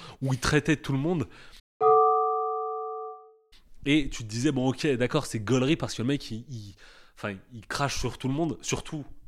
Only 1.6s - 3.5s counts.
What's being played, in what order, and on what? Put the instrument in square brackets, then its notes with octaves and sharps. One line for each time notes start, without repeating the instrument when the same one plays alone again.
[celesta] A4 F#5 D6 D#6